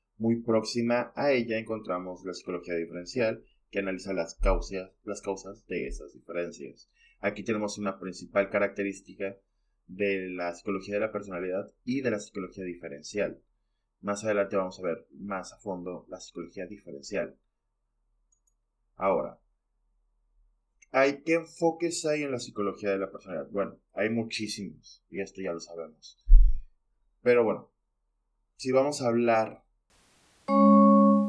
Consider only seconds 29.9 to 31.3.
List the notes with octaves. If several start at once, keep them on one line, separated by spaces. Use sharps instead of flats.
G#3 C#4 C#5 C#6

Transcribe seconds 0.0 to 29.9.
Muy próxima a ella encontramos la psicología diferencial, que analiza las causas, las causas de esas diferencias. Aquí tenemos una principal característica de la psicología de la personalidad y de la psicología diferencial. Más adelante vamos a ver más a fondo la psicología diferencial. Ahora, ¿Hay qué enfoques hay en la psicología de la personalidad? Bueno, hay muchísimos, y esto ya lo sabemos. Pero bueno, si vamos a hablar